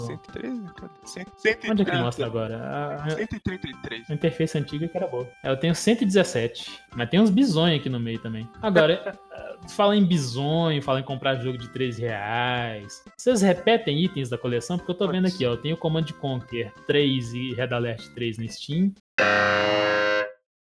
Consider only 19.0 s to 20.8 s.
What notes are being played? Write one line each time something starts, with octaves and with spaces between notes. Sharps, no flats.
C5 D#5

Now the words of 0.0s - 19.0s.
113, cara. 100, 130, Onde é que ele mostra agora? A- 133. A interface antiga que era boa. É, Eu tenho 117, mas tem uns bizonhos aqui no meio também. Agora, fala em bizonho, fala em comprar jogo de 3 reais. Vocês repetem itens da coleção? Porque eu tô vendo aqui, ó. Eu tenho Command Conquer 3 e Red Alert 3 na Steam.